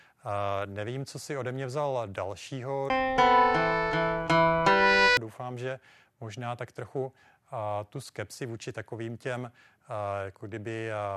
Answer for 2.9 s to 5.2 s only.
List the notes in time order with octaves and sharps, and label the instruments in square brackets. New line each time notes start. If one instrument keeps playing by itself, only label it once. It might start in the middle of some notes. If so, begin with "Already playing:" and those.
Already playing: [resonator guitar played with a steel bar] C4
[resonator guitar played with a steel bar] B3 [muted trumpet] A4
[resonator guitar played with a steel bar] E3
E3
E3
[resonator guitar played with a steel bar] G3 [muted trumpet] B4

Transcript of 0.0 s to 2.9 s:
A nevím, co si ode mě vzal dalšího.